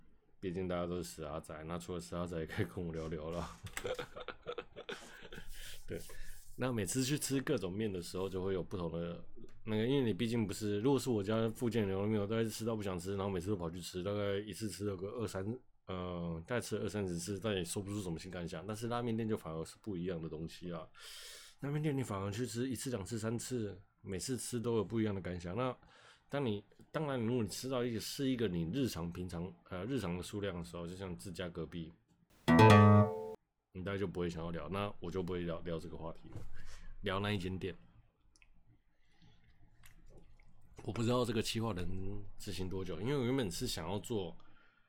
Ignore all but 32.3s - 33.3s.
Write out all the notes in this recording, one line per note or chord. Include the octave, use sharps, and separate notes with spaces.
E2
A2
G#2